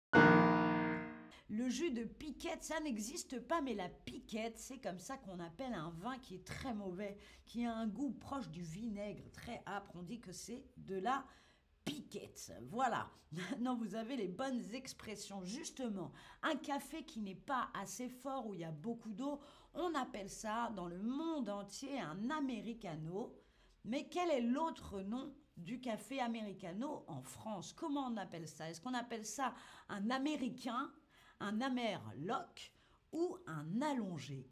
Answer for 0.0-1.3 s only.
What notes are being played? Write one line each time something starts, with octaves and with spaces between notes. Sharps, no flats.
A#1 D#3 A#3 F#6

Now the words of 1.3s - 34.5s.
le jus de piquette, ça n'existe pas, mais la piquette, c'est comme ça qu'on appelle un vin qui est très mauvais, qui a un goût proche du vinaigre, très âpre. On dit que c'est de la Voilà. Non, vous avez les bonnes expressions. Justement, un café qui n'est pas assez fort, où il y a beaucoup d'eau, on appelle ça dans le monde entier un americano. Mais quel est l'autre nom du café americano en France? Comment on appelle ça? Est-ce qu'on appelle ça un américain, un amerloc ou un allongé?